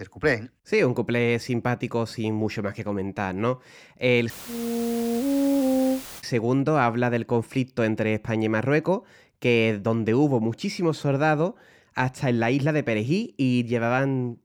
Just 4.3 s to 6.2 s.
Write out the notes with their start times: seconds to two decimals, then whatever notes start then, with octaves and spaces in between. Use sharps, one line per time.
4.48 A#3
5.23 C#4
5.61 C4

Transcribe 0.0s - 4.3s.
el cuplé, ¿eh? Sí, un couple simpático sin mucho más que comentar, ¿no? El